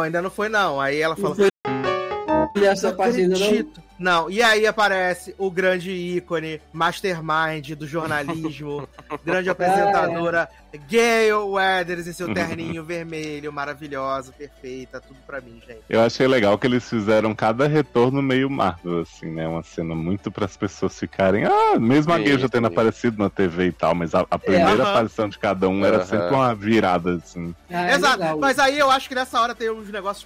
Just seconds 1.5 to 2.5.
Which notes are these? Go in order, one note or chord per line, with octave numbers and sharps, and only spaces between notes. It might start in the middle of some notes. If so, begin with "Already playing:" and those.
C3 G#4
F#4 C#5 D5
G#4
D2 D#4 A5